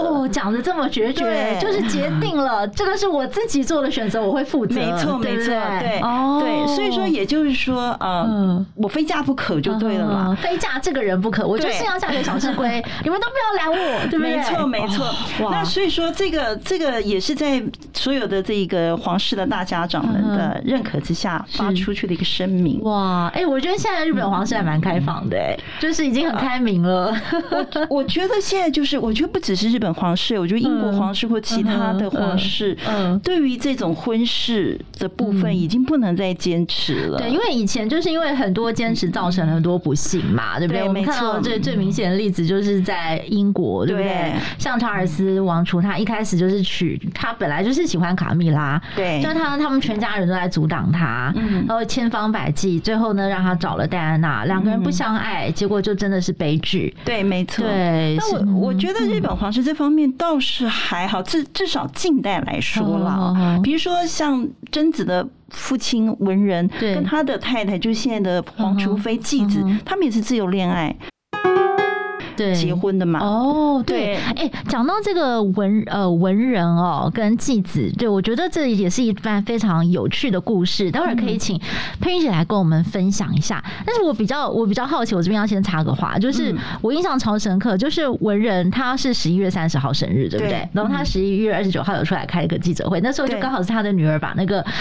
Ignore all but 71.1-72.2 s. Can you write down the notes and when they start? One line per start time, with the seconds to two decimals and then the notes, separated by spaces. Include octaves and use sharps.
71.33 G#4
71.44 F#4
71.56 G4
71.78 G#4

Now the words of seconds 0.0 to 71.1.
哦，讲的这么决绝，决，就是决定了这个是我自己做的选择，我会负责。没错，没错，对，哦，对，所以说也就是说，嗯，我非嫁不可就对了嘛，非嫁这个人不可，我就是要嫁给小智龟，你们都不要拦我，对不对？没错，没错。那所以说，这个这个也是在所有的这个皇室的大家长们的认可之下发出去的一个声明。哇，哎，我觉得现在日本皇室还蛮开放的，哎，就是已经很开明了。我 我觉得现在就是，我觉得不只是日本皇室，我觉得英国皇室或其他的皇室，嗯，对于这种婚事的部分已经不能再坚持了。对，因为以前就是因为很多坚持造成了很多不幸嘛，对不对？我们看到最最明显的例子就是在英国，对不对？像查尔斯王储，他一开始就是娶他本来就是喜欢卡蜜拉，对，就他他们全家人都在阻挡他，然后千方百计，最后呢让他找了戴安娜，两个人不相爱，结果就真的是悲剧。对，没错。对，那我我觉得日本皇室这方面倒是还好，至至少近代来说了，比如说像贞子的。父亲文仁跟他的太太，就是现在的皇储妃继子，他们也是自由恋爱